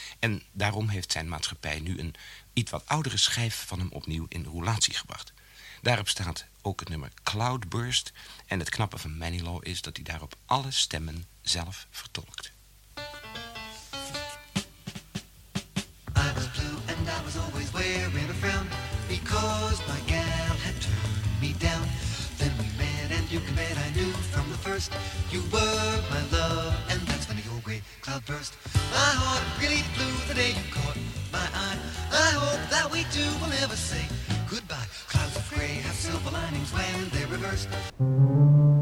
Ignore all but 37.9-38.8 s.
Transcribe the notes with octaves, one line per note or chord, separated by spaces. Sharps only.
C3
C#3
C#3
D3
D3